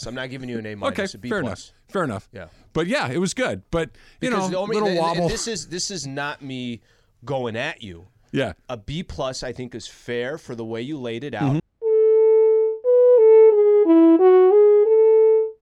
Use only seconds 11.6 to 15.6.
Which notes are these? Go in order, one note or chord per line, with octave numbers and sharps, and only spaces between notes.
A4
B4
A4
G#4
E4
F#4
G#4
A4